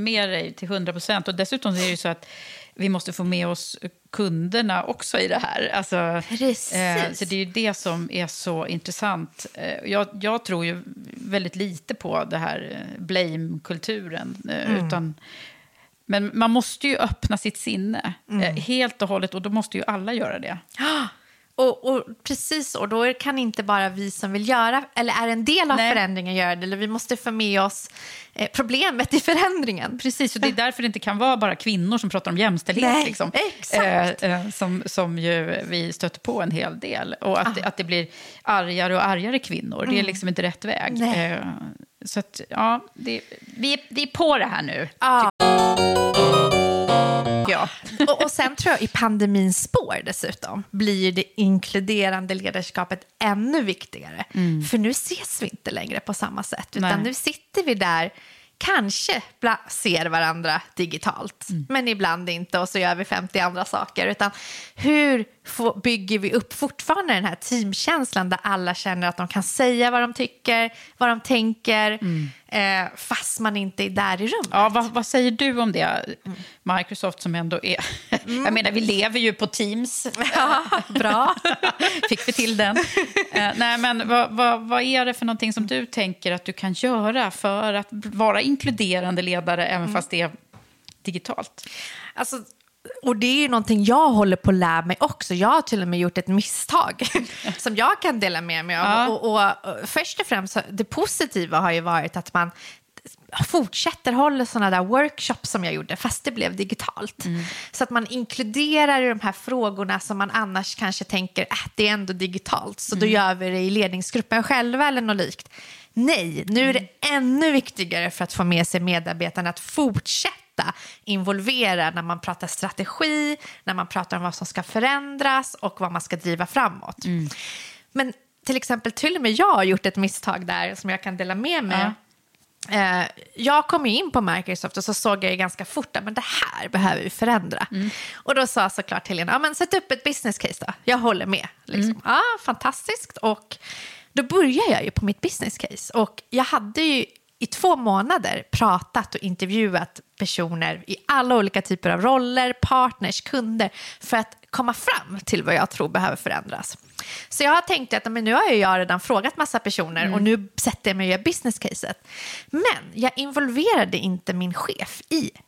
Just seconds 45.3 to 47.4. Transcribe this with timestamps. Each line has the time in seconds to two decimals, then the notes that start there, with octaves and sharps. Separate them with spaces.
45.40 F#3 A#3 G#4 G#5
45.58 A4 A5
45.77 F#2 A#4 A#5
45.96 B4 B5
46.14 C#3 E3 G3 C4 D5 D6
46.32 D#5 D#6
46.51 F#2 D5 D6
46.88 C#3 F3 A#3
47.25 A#2